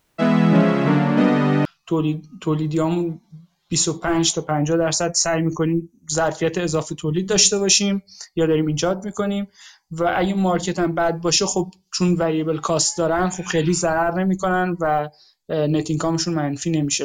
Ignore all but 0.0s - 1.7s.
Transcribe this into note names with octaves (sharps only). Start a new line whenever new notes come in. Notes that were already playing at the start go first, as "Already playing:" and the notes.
E3 G#3 B3 E5
C#3 F3 G#3 C#4
D3 F#3 A#3 D4
D3 G3 B3 D4 D#5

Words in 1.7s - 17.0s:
تولید تولیدیامون 25 تا 50 درصد سعی می‌کنیم ظرفیت اضافه تولید داشته باشیم یا داریم ایجاد می‌کنیم. و اگه مارکت هم بد باشه خب چون وریبل کاست دارن خب خیلی ضرر نمی‌کنن و نت اینکامشون منفی نمیشه.